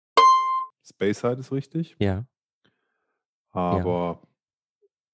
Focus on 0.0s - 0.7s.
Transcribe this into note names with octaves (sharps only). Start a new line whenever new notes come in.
C6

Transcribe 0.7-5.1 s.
Speyside ist richtig. Ja, Aber